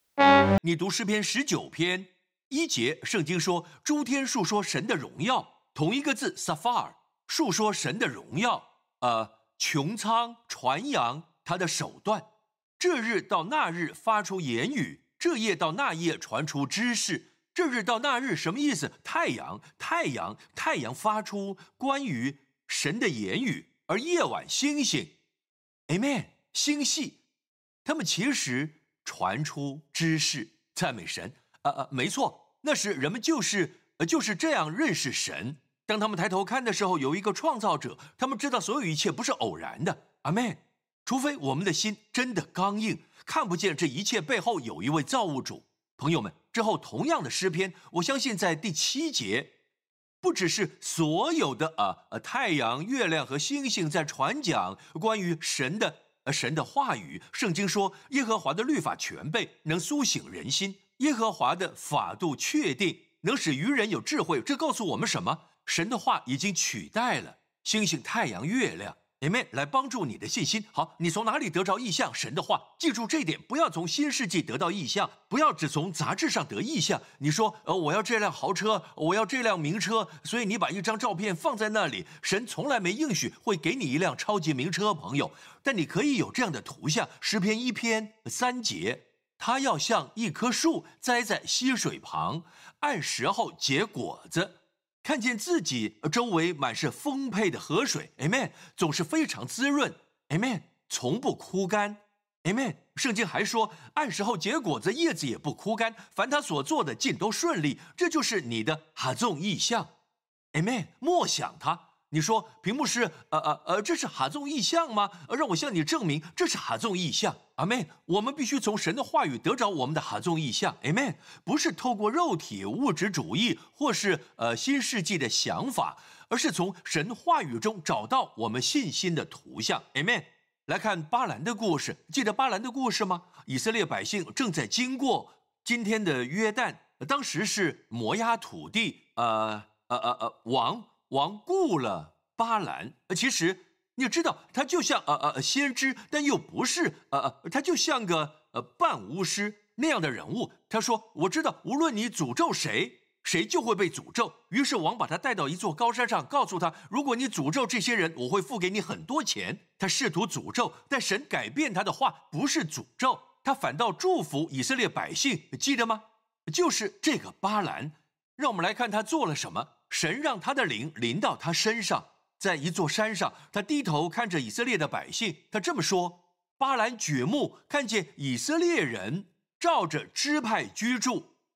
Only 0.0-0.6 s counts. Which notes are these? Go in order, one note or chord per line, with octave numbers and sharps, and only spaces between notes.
G2 G3 C#4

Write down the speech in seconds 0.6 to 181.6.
你读诗篇十九篇，一节圣经说，诸天述说神的荣耀，同一个字 sapphire，述说神的荣耀。呃，穹苍传扬他的手段，这日到那日发出言语，这夜到那夜传出知识。这日到那日什么意思？太阳，太阳，太阳发出关于神的言语，而夜晚星星，Amen，星系，他们其实传出知识，赞美神。啊啊，没错，那时人们就是呃就是这样认识神。当他们抬头看的时候，有一个创造者，他们知道所有一切不是偶然的。阿门。除非我们的心真的刚硬，看不见这一切背后有一位造物主。朋友们，之后同样的诗篇，我相信在第七节，不只是所有的啊呃太阳、月亮和星星在传讲关于神的神的话语。圣经说，耶和华的律法全备，能苏醒人心。耶和华的法度确定，能使愚人有智慧。这告诉我们什么？神的话已经取代了星星、太阳、月亮，Amen，来帮助你的信心。好，你从哪里得着意象？神的话，记住这点，不要从新世纪得到意象，不要只从杂志上得意象。你说，呃，我要这辆豪车，我要这辆名车，所以你把一张照片放在那里。神从来没应许会给你一辆超级名车，朋友。但你可以有这样的图像。诗篇一篇三节。他要像一棵树栽在溪水旁，按时候结果子，看见自己周围满是丰沛的河水，Amen，总是非常滋润，Amen，从不枯干，Amen。圣经还说，按时候结果子，叶子也不枯干，凡他所做的尽都顺利，这就是你的哈纵意象，Amen。莫想他。你说屏幕是呃呃呃，这是哈纵意象吗？让我向你证明这是哈纵意象。阿门。我们必须从神的话语得着我们的哈纵意象。阿门。不是透过肉体物质主义或是呃新世纪的想法，而是从神话语中找到我们信心的图像。阿门。来看巴兰的故事，记得巴兰的故事吗？以色列百姓正在经过今天的约旦，当时是摩押土地，呃呃呃呃王。王雇了巴兰，其实你知道，他就像呃呃先知，但又不是，呃呃，他就像个呃半巫师那样的人物。他说：“我知道，无论你诅咒谁，谁就会被诅咒。”于是王把他带到一座高山上，告诉他：“如果你诅咒这些人，我会付给你很多钱。”他试图诅咒，但神改变他的话，不是诅咒，他反倒祝福以色列百姓。记得吗？就是这个巴兰。让我们来看他做了什么。神让他的灵临到他身上，在一座山上，他低头看着以色列的百姓，他这么说：“巴兰掘墓看见以色列人照着支派居住，